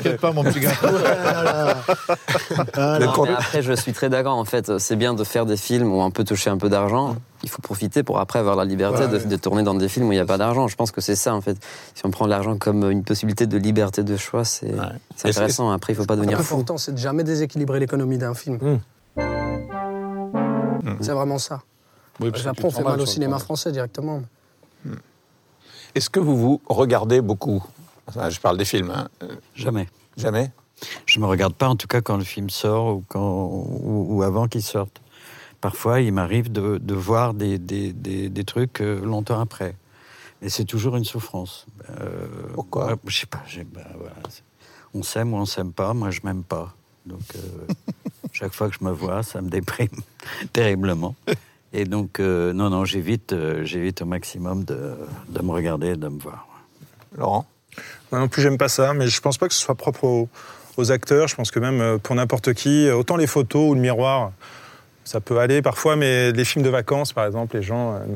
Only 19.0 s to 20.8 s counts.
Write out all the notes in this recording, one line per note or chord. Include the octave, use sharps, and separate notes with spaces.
C#2 A#2 D4 C5 C7
G3 G4
C#3 A3 A#3 C4 C#4